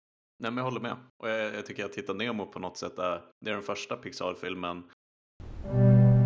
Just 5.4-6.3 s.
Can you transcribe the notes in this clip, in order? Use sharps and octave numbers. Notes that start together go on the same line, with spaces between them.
B2 G3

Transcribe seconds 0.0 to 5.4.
Nej men jag håller med. Och jag, jag tycker att Hitta Nemo på något sätt är, det är den första Pixar-filmen